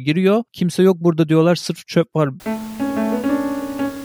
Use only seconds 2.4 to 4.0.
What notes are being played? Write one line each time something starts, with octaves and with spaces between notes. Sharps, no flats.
A3
C#4
A3
B3
C#4
D4
C#4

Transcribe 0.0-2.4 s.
Giriyor. Kimse yok burada diyorlar. Sırf çöp var.